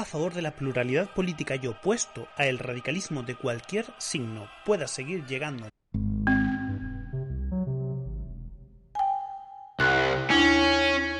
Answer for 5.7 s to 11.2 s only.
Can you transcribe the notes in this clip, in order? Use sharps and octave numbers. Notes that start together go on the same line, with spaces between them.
G#1
C4
G2
E1
C3
C2
F#3
C3
G#1
E1
G5 G#5
C2 F#6
D#2 C#4 D4 E4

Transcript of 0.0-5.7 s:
a favor de la pluralidad política y opuesto a el radicalismo de cualquier signo pueda seguir llegando